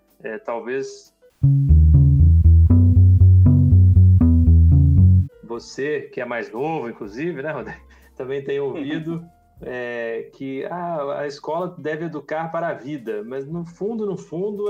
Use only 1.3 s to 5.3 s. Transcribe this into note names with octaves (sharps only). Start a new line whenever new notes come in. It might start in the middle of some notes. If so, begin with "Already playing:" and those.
C#3
D#2
C#3
E2
E2
F#2 B3
F#2
F#2
C#3 B3
F#2
F#2
E2 B3
E2
C#3
F#2